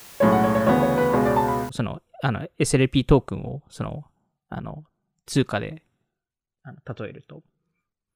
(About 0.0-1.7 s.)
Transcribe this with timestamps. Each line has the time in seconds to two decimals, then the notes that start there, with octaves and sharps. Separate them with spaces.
0.20 B1 A2 G#3 C#4 C#5
0.32 F#5
0.44 C#5
0.55 C#5
0.67 D2 C#3 E3 B3 C#5
0.82 C#5
0.98 B4
1.13 C#2 B2 G#3 C#4 C#5
1.25 D5
1.36 A5
1.48 B5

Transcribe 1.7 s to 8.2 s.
その、あの、SLP トークンを、その、あの、通貨で、あの、例えると。